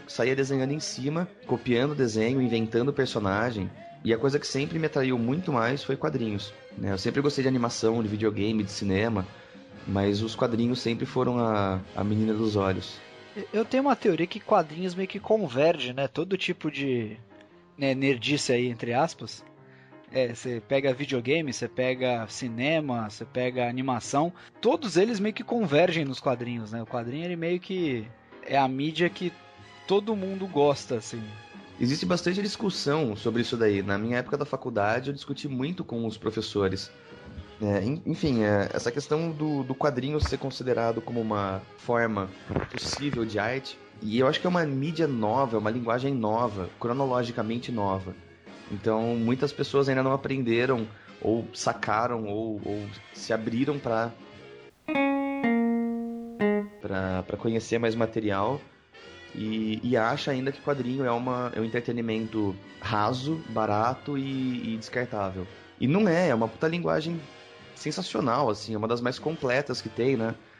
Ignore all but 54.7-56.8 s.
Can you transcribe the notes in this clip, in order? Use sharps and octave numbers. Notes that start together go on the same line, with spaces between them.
D#4
C#4
A#3
G#3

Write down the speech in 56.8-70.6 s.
conhecer mais material e, e, acha ainda que quadrinho é, uma, é um entretenimento raso, barato e, e descartável. E não é, é uma puta linguagem sensacional, assim, é uma das mais completas que tem, né?